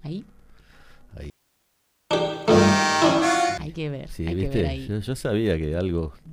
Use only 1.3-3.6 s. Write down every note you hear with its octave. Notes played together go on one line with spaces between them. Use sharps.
D4 G4
G2 A#2 D#3 A3 G4
C#4 D4 E4
F4 F#4